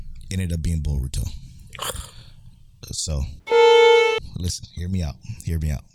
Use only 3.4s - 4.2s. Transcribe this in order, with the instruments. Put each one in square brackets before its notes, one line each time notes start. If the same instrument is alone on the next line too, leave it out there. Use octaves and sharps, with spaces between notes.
[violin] A4 [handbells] A#4